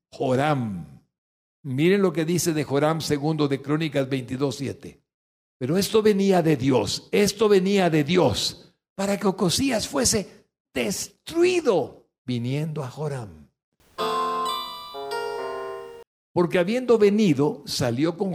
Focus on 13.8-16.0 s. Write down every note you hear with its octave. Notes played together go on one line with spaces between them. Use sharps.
F3 A3 B3 C5
B5 D6
C#3
A#4
C3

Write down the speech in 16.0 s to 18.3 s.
Porque habiendo venido, salió con